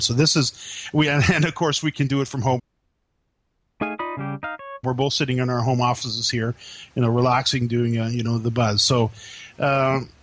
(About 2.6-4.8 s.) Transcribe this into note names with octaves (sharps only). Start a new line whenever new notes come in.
A3 D#4 G#4 F5 G#5
D#4 F4 D5 B5 D#6
C#3 G3 G4
D#4 F5
C#5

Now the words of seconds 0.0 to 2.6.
So this is we and, and, of course we can do it from home.